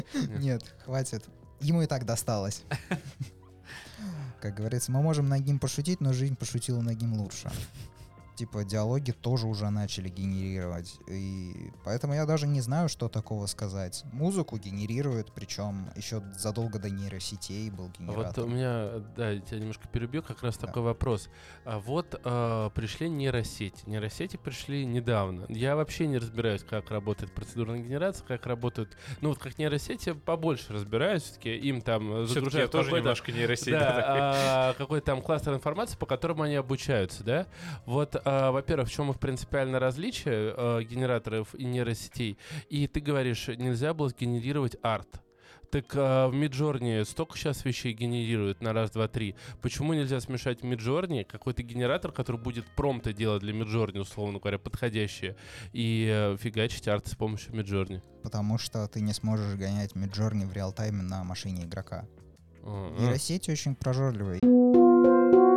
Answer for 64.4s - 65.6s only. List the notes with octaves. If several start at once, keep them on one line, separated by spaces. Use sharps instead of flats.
B3
F4
C5
F#4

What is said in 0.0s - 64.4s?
Нет, хватит. Ему и так досталось. Как говорится, мы можем над ним пошутить, но жизнь пошутила над ним лучше. Типа диалоги тоже уже начали генерировать. И поэтому я даже не знаю, что такого сказать. Музыку генерируют, причем еще задолго до нейросетей был А Вот генератор. у меня, да, я тебя немножко перебью, как раз Да. такой вопрос. А вот а, пришли нейросети. Нейросети пришли недавно. Я вообще не разбираюсь, как работает процедурная генерация, как работают... Ну вот как нейросети побольше разбираюсь, все-таки им там э, загружают тоже какой-то- немножко нейросеть. Да, да, а, какой-то там кластер информации, по которому они обучаются, да? Вот, а, во-первых, в чем их принципиальное различие а, генераторов и нейросетей? И ты говоришь, нельзя было сгенерировать арт. Так а, в Midjourney столько сейчас вещей генерируют на раз, два, три. Почему нельзя смешать в Midjourney какой-то генератор, который будет промпты делать для Midjourney, условно говоря, подходящие, и э, фигачить арт с помощью Midjourney? Потому что ты не сможешь гонять Midjourney в реал-тайме на машине игрока. Нейросети очень прожорливые.